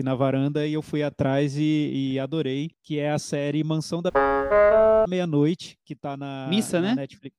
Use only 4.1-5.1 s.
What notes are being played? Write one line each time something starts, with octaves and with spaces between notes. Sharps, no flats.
C#3
G#3
A3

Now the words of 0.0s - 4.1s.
na varanda e eu fui atrás e, e adorei, que é a série Mansão da